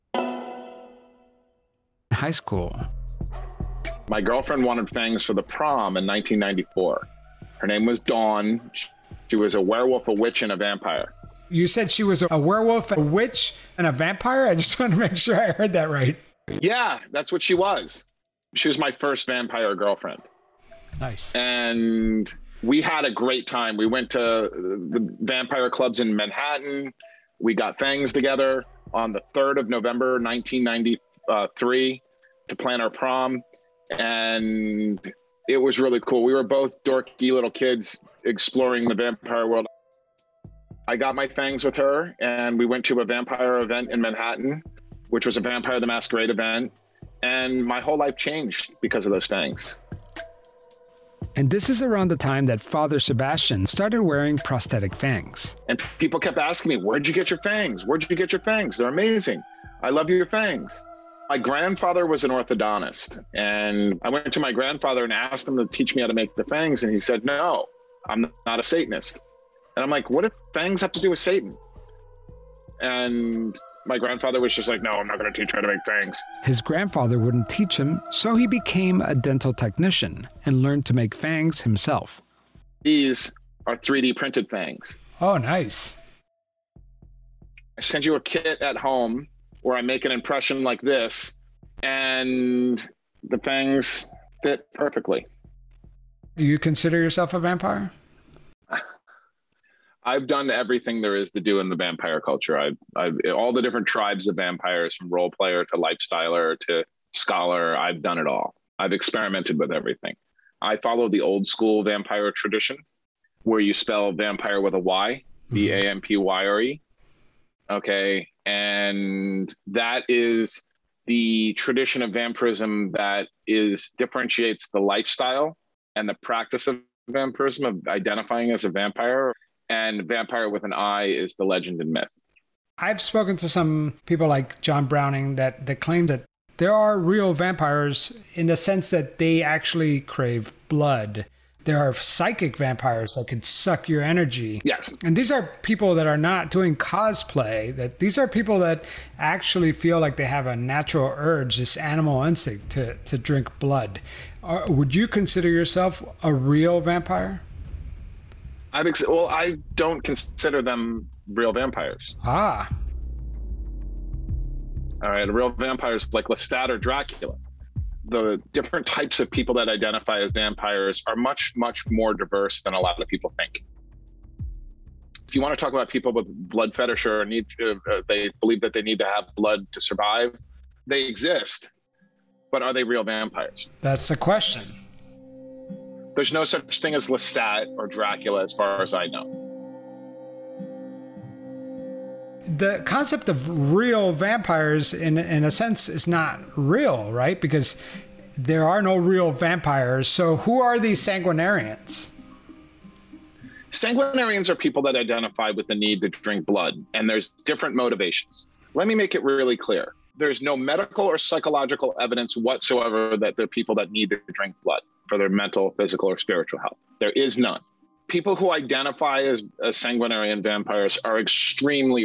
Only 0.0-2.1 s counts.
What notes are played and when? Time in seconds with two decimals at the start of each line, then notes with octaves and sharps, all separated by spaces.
0.14 B3 E5